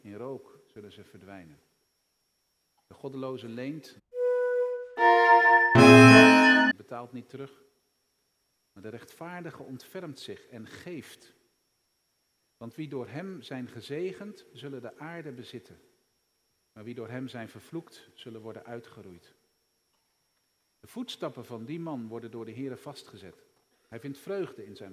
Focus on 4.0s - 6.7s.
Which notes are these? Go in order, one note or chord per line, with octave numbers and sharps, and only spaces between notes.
B4
F4 A#4 A6
A#2 C4 G#4 E5 G#5
A3 D#4 F#6 A6